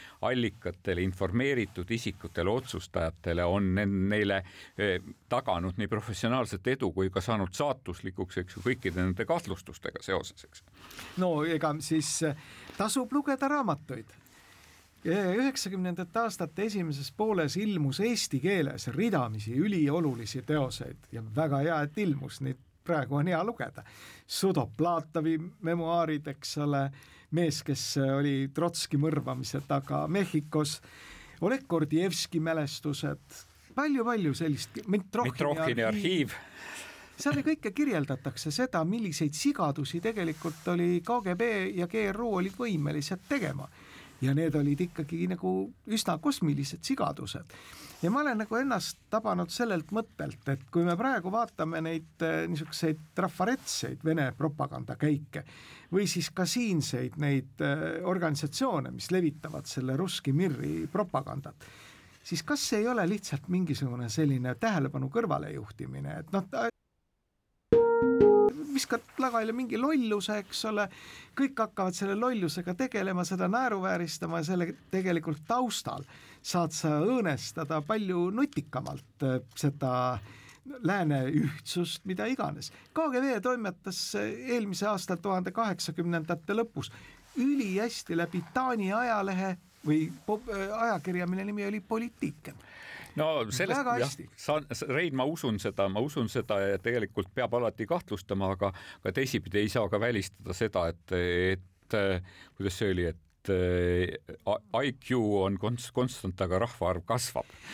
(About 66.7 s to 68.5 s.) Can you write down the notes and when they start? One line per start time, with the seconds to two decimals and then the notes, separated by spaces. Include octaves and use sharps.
67.73 A#4
68.02 C4
68.21 G#4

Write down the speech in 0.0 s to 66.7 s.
allikatele, informeeritud isikutele, otsustajatele on neile eh, taganud nii professionaalset edu kui ka saanud saatuslikuks, eks ju, kõikide nende kahtlustustega seoses, eks. no ega siis eh, tasub lugeda raamatuid üheksakümnendate aastate esimeses pooles ilmus eesti keeles ridamisi üliolulisi teoseid ja väga hea, et ilmus, neid praegu on hea lugeda. Sudoplatovi memuaarid, eks ole, mees, kes oli Trotski mõrvamise taga Mehhikos, Oleg Gordjevski mälestused palju,, palju-palju sellist, Mitrohhini arhiiv seal kõike kirjeldatakse seda, milliseid sigadusi tegelikult oli KGB ja GRU olid võimelised tegema ja need olid ikkagi nagu üsna kosmilised sigadused. Ja ma olen nagu ennast tabanud sellelt mõttelt, et kui me praegu vaatame neid eh, niisuguseid trafaretseid Vene propagandakäike või siis ka siinseid neid eh, organisatsioone, mis levitavad selle Russki Mirri propagandat siis kas ei ole lihtsalt mingisugune selline tähelepanu kõrvalejuhtimine, et noh,